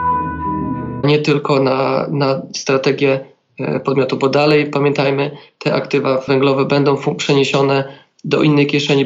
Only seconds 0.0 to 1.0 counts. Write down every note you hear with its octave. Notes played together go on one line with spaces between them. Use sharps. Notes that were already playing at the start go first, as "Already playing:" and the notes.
Already playing: E2 B4
D#3 A3 C4
D#2
D#3 G3 D#4 G4
B2
A3 E4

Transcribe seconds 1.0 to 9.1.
nie tylko na, na strategię podmiotu, bo dalej pamiętajmy, te aktywa węglowe będą przeniesione do innej kieszeni,